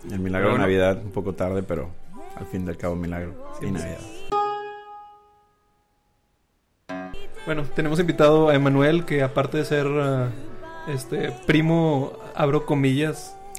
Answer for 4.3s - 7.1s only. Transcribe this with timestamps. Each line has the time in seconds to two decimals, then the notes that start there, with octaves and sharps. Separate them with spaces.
4.32 G#4
6.89 F#2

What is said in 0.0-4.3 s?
El milagro Pero de bueno, Navidad, un poco tarde, pero al fin del cabo milagro. y Navidad.